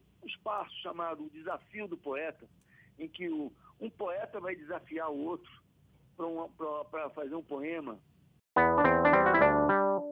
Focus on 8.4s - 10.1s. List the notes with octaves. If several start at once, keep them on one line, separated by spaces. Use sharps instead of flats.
E2 B3
D4
E2 C4
D4
G3 C4
F#4
E4
D2 D4
G3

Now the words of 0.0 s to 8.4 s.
um espaço chamado Desafio do Poeta, em que o, um poeta vai desafiar o outro para fazer um poema.